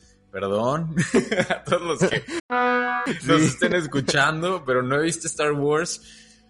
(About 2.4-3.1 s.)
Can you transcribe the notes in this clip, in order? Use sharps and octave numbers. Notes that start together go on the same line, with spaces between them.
B3 F6
G#6
F6
D6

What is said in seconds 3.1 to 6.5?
nos estén escuchando, pero no he visto Star Wars.